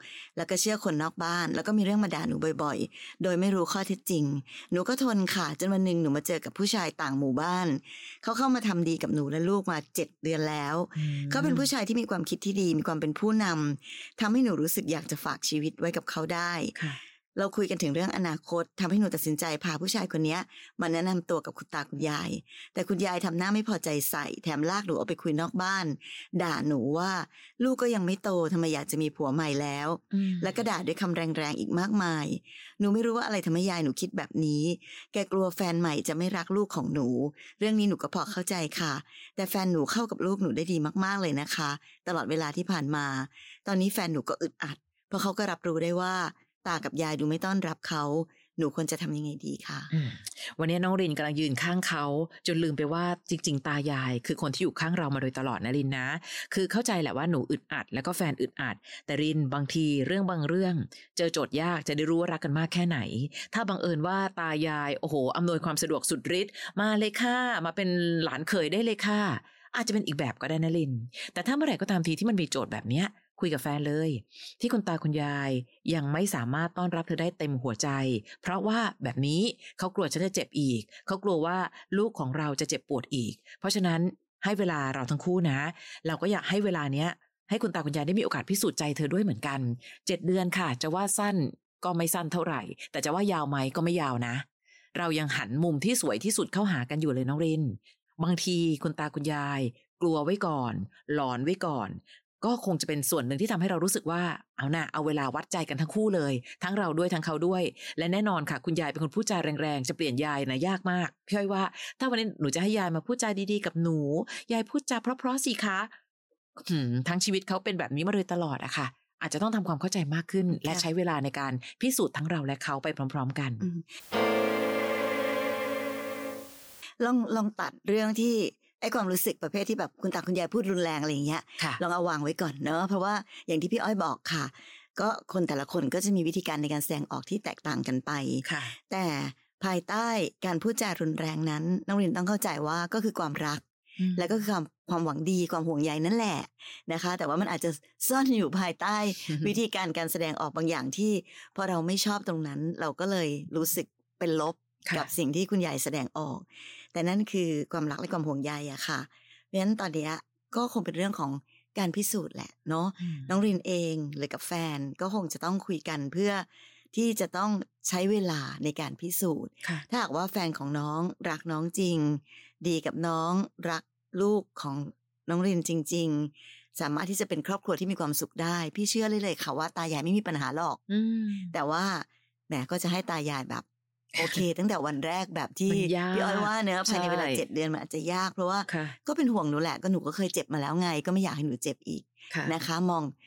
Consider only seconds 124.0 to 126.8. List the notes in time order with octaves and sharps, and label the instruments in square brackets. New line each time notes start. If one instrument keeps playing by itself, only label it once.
[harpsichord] E2 A2 A#3 [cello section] C#4 C5 D5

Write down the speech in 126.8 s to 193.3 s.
ลองลองตัดเรื่องที่ไอ้ความรู้สึกประเภทที่แบบคุณตาคุณยายพูดรุนแรงอะไรอย่างเงี้ยค่ะลองเอาวางไว้ก่อนเนอะเพราะว่าอย่างที่พี่อ้อยบอกค่ะก็คนแต่ละคนก็จะมีวิธีการในการแสดงออกที่แตกต่างกันไปค่ะแต่ภายใต้การพูดจารุนแรงนั้นน้องรินต้องเข้าใจว่าก็คือความรักและก็คือความความหวังดีความห่วงใยนั่นแหละนะคะ แต่ว่ามันอาจจะซ่อนอยู่ภายใต้วิธีการการแสดงออกบางอย่างที่พอเราไม่ชอบตรงนั้น เราก็เลยรู้สึกเป็นลบค่ะกับสิ่งที่คุณยายแสดงออกแต่นั่นคือความรักและความห่วงใยอะค่ะเพราะฉะนั้นตอนเนี้ยก็คงเป็นเรื่องของการพิสูจน์แหละเนาะน้องรินเองหรือกับแฟนก็คงจะต้องคุยกันเพื่อที่จะต้องใช้เวลาในการพิสูจน์ค่ะถ้าหากว่าแฟนของน้องรักน้องจริงดีกับน้องรักลูกของน้องรินจริงๆ สามารถที่จะเป็นครอบครัวที่มีความสุขได้ พี่เชื่อเลยเลยค่ะว่าตายายไม่มีปัญหาหรอกอืมแต่ว่าแหมก็จะให้ตายายแบบโอเค ตั้งแต่วันแรกแบบที่มันยากพี่อ้อยว่าเนอะภายในเวลาใช่เจ็ดเดือนมันอาจจะยากเพราะว่าค่ะก็เป็นห่วงหนูแหละก็หนูก็เคยเจ็บมาแล้วไง ก็ไม่อยากให้หนูเจ็บอีกค่ะนะคะ มอง